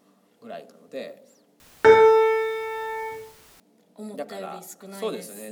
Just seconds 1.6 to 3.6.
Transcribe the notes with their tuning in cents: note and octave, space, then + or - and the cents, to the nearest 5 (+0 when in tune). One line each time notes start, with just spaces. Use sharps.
A4 +10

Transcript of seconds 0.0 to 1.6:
ぐらいなので